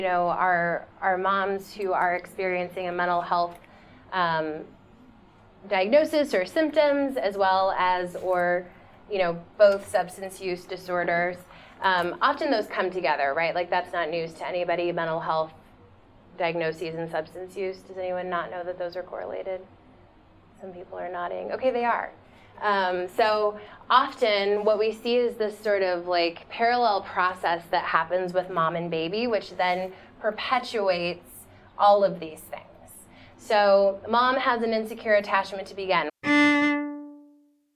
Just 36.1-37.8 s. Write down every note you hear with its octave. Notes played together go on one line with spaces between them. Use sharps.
D4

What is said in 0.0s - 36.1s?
know our our moms who are experiencing a mental health um, diagnosis or symptoms, as well as or you know both substance use disorders, um, often those come together, right? Like that's not news to anybody. Mental health diagnoses and substance use. Does anyone not know that those are correlated? Some people are nodding. Okay, they are. Um, so often, what we see is this sort of like parallel process that happens with mom and baby, which then perpetuates all of these things. So, mom has an insecure attachment to begin